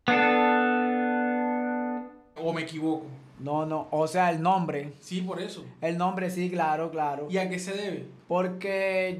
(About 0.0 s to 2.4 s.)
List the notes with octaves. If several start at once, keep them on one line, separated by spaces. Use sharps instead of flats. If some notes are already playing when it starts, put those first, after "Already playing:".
B3 D4 A4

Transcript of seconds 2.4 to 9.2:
o me equivoco. No, no, o sea, el nombre. Sí, por eso. El nombre, sí, claro, claro. ¿Y a qué se debe? Porque